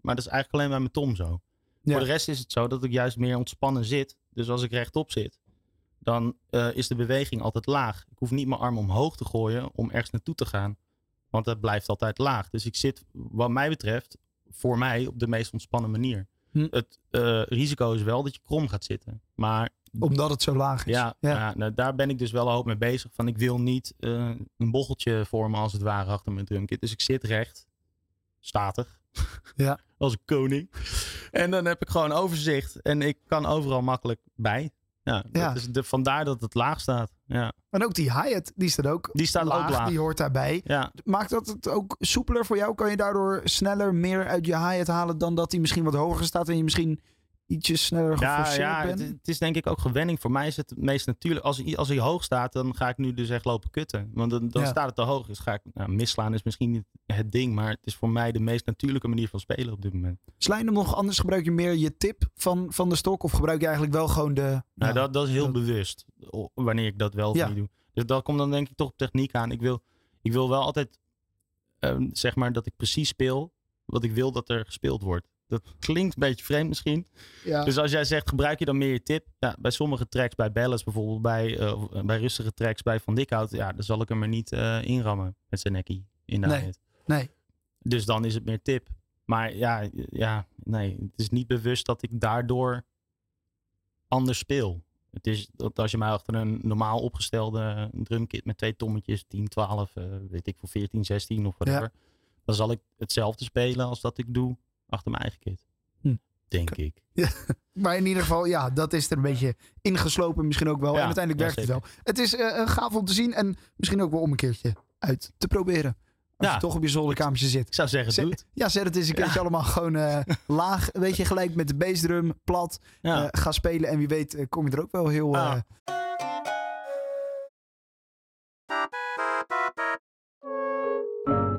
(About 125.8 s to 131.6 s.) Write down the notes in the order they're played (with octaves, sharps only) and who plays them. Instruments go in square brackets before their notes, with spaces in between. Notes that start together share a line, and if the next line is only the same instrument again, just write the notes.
[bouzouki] F#4 [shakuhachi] F5
[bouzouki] C4 D4
[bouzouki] D#5 F#5 G#5 [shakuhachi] F5
[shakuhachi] C#5
[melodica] D4 E4 G4 A#5
B4 G#5
E4 G#4 A#4 C5
F4 F#4 B4 E5
E4 A#4 C#5 D#5
[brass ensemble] C4 A4 C#5
[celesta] G#4 A#4
[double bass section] G1 A#2 [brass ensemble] A#3 [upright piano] C#4 G#4 D5 [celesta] E6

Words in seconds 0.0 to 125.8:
Maar dat is eigenlijk alleen bij mijn tom zo. Ja. Voor de rest is het zo dat ik juist meer ontspannen zit. Dus als ik rechtop zit, dan eh, is de beweging altijd laag. Ik hoef niet mijn arm omhoog te gooien om ergens naartoe te gaan. Want dat blijft altijd laag. Dus ik zit, wat mij betreft, voor mij op de meest ontspannen manier. Hm. Het eh, risico is wel dat je krom gaat zitten. Maar Omdat het zo laag is. ja, ja. nou, daar ben ik dus wel een hoop mee bezig. Van ik wil niet eh, een bocheltje vormen als het ware achter mijn drumkit. Dus ik zit recht, statig. Ja. als een koning. En dan heb ik gewoon overzicht. En ik kan overal makkelijk bij. Ja, Ja. Dat is de, vandaar dat het laag staat. Ja, En ook die hi-hat, die staat ook Die staat laag, ook laag. Die hoort daarbij. ja. Maakt dat het ook soepeler voor jou? Kan je daardoor sneller meer uit je hi-hat halen dan dat die misschien wat hoger staat en je misschien ietsjes sneller Ja, geforceerd ja bent? het, het is denk ik ook gewenning. Voor mij is het het meest natuurlijk. Als, hij- als hij hoog staat, dan ga ik nu dus echt lopen kutten. Want dan, dan Ja. staat het te hoog. Dus ga ik nou, misslaan is misschien niet het ding. Maar het is voor mij de meest natuurlijke manier van spelen op dit moment. Sla je hem nog anders? Gebruik je meer je tip van, van de stok? Of gebruik je eigenlijk wel gewoon de... Nou, ja, dat, dat is heel dat- bewust. Wanneer ik dat wel of Ja. niet doe. Dus dat komt dan denk ik toch op techniek aan. Ik wil, ik wil wel altijd ehm, zeg maar dat ik precies speel wat ik wil dat er gespeeld wordt. Dat klinkt een beetje vreemd misschien. ja. Dus als jij zegt, gebruik je dan meer je tip? Ja, bij sommige tracks, bij ballads bijvoorbeeld, bij, eh, bij rustige tracks, bij Van Dikhout, ja, dan zal ik hem er niet eh, inrammen met zijn nekkie in de Nee. Nee. Dus dan is het meer tip. Maar ja, ja, nee, het is niet bewust dat ik daardoor anders speel. Het is dat als je mij achter een normaal opgestelde drumkit met twee tommetjes, 10, 12, eh, weet ik voor 14, 16 of whatever, dan zal ik hetzelfde spelen als dat ik doe achter mijn eigen kit. Hm. Denk ik. Maar in ieder geval, ja, dat is er een beetje ingeslopen misschien ook wel. Ja, en uiteindelijk werkt het wel. Het is eh, een gaaf om te zien en misschien ook wel om een keertje uit te proberen. Als Ja. je toch op je zolderkamertje zit. Ik zou zeggen, doe het. Zet, ja, zet het eens een keertje allemaal gewoon eh, laag. Weet je, gelijk met de bassdrum, plat. Ja. eh, ga spelen en wie weet eh, kom je er ook wel heel eh,